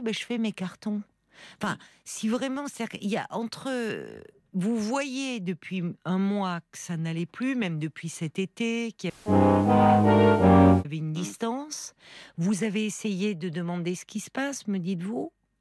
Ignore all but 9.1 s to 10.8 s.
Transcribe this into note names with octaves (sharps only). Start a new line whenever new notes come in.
G2 C3 E3 G#3
G#2 D#3 G#3 B3
A3 D4 F#4 A#4
F#2 G3 A#3 C#4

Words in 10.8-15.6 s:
avait une distance. Vous avez essayé de demander ce qui se passe, me dites-vous?